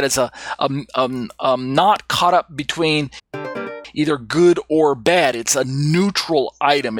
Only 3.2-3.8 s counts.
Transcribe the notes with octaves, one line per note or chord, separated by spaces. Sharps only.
D3 G4
C5
G3 A#3 B4
A#4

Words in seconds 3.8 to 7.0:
either good or bad. It's a neutral item.